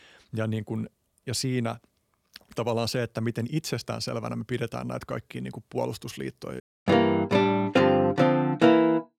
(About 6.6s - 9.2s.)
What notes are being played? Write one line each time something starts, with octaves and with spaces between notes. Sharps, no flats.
G2 E3 A#3
A2 G3 D4
G2 D3 F3 C4 F4
D3 F3 C4
E3 A#3 E4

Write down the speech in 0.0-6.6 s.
Ja, niin kuin, ja siinä– tavallaan se, että miten itsestään selvänä me pidetään näitä kaikkia niin kuin puolustusliittoja